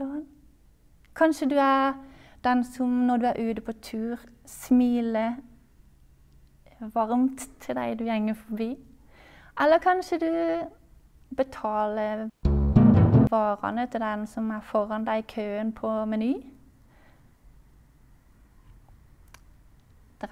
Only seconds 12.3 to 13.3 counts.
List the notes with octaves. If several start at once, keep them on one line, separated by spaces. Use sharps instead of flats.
C#2
A#2 D3 G#3 A#3
F#2 A2 E3
A#2 C#3 A3 C4